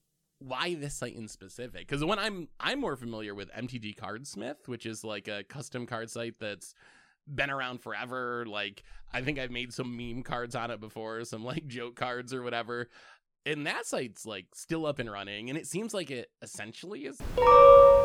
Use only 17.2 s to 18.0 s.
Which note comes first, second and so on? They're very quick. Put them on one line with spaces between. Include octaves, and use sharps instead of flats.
B4 A#5 D6 C#5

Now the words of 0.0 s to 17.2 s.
why this site in specific? Because when i'm i'm more familiar with mtg cardsmith which is like a custom card site that's been around forever. Like i think i've made some meme cards on it before some like joke cards or whatever and that site's like still up and running and it seems like it essentially is